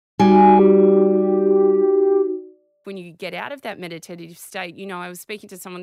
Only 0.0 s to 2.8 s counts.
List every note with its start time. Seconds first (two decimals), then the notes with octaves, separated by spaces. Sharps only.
0.19 G3 D#4 F#4 G#5
0.59 G4